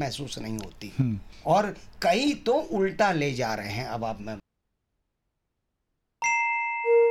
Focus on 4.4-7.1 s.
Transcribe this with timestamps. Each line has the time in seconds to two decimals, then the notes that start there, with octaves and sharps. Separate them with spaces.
6.22 A#5 C7 E7
6.85 A#4